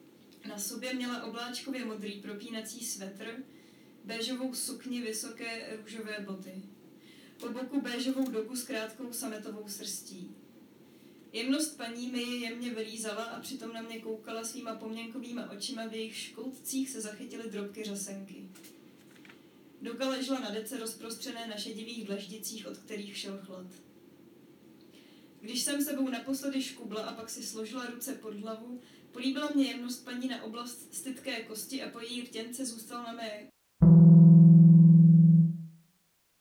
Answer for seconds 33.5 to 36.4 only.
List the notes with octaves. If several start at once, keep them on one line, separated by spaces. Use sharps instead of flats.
E3 F#3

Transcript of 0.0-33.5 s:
Na sobě měla obláčkově modrý propínací svetr, béžovou sukni, vysoké růžové boty. Po boku béžovou doku s krátkou sametovou srstí. Jemnost paní mi je jemně vylízala a přitom na mě koukala svýma poměnkovýma očima, v jejich škoutcích se zachytily drobky řasenky. Doka ležela na dece rozprostřené na šedivých dlaždicích, od kterých šel chlad. Když jsem sebou naposledy škubla a pak si složila ruce pod hlavu, políbila mě jemnost paní na oblast stytké kosti a po její rtěnce zůstal na mé